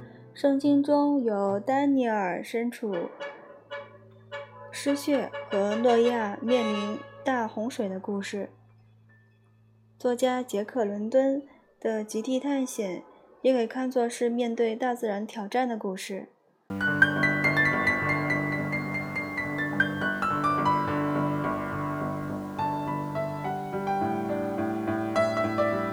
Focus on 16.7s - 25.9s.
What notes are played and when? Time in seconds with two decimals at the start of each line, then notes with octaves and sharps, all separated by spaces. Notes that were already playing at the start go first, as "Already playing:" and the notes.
Already playing: G2
16.81 F#6
16.87 D3
17.02 G6
17.16 G1
17.23 B6
17.44 G1 C7
17.57 A6
17.65 B6
17.73 G1
17.87 B6
18.02 D3
18.09 C7
18.30 G1 B6
18.52 B6
18.59 G1
18.72 C7
18.87 G1
18.94 C7
19.16 D3 C7
19.37 B6
19.44 D3
19.58 A6
19.73 G2
19.80 G6
20.01 G1 F#6
20.22 E6
20.30 D3
20.44 D6
20.58 G1
20.65 B5
20.87 D3
21.15 G1
21.44 G1
21.72 D3
22.01 G1
22.30 G1
22.58 D3 A5
22.87 G1 B5
23.15 D3 E5
23.44 G3 F#5
23.73 G3
23.87 G5
24.01 A2
24.29 D4
24.58 A2
24.87 A2
25.15 A2 E5
25.37 E5
25.44 A2
25.58 D5
25.72 G3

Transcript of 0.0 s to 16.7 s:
圣经中有丹尼尔身处失血和诺亚面临大洪水的故事。作家杰克·伦敦的《极地探险》。也可以看作是面对大自然挑战的故事。